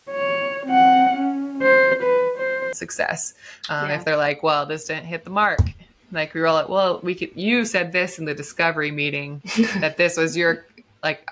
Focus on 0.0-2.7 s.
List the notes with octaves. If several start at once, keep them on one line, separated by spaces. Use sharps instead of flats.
C#5
C4 F#5
C#4
C5
B4
C5